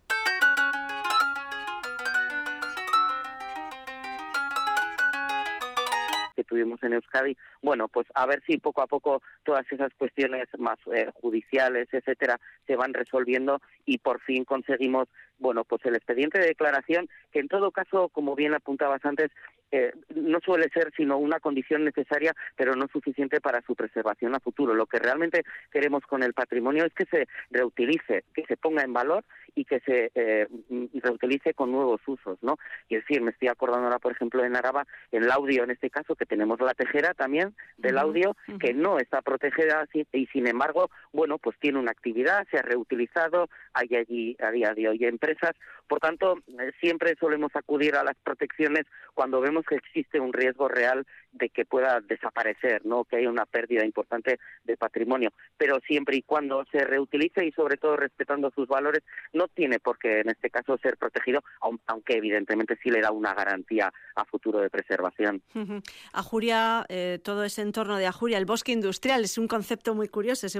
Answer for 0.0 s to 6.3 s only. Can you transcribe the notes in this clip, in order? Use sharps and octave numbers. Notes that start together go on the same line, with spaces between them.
A4 G6
F#4 G6
C#4 F#6
C#4 F#6
C#4
G#4
F4
E6
C#4 F6
C#4
G#4
F4
B3 F6
B3
G6
F#4 F#6
D4
B3 F#6
B3 F6
F#4 E6
D#6
D4 E6
C4
C4
G4
D#4
C4
C4
G4
D#4
C#4 F6
C#4
E6
G#4
E4 F#6
C#4 F#6
C#4
G#4
E4
B3 D#6
B3 D6
B5
G#4 A#5
D#4 B5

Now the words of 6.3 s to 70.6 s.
que tuvimos en Euskadi, bueno, pues a ver si poco a poco todas esas cuestiones más judiciales, etcétera, se van resolviendo y por fin conseguimos bueno, pues el expediente de declaración, que en todo caso, como bien apuntabas antes, eh, no suele ser sino una condición necesaria, pero no suficiente para su preservación a futuro. Lo que realmente queremos con el patrimonio es que se reutilice, que se ponga en valor y que se eh, reutilice con nuevos usos, ¿no? Y es decir, me estoy acordando ahora, por ejemplo, en Araba, en el audio, en este caso, que tenemos la tejera también del audio, que no está protegida y, sin embargo, bueno, pues tiene una actividad, se ha reutilizado, hay allí a día de hoy empresas, por tanto, eh, siempre solemos acudir a las protecciones cuando vemos que existe un riesgo real de que pueda desaparecer, ¿no? Que haya una pérdida importante de patrimonio, pero siempre y cuando se reutilice y sobre todo respetando sus valores, no tiene por qué en este caso ser protegido, aunque evidentemente sí le da una garantía a futuro de preservación. Ajuria, eh, todo ese entorno de Ajuria, el bosque industrial, es un concepto muy curioso, ese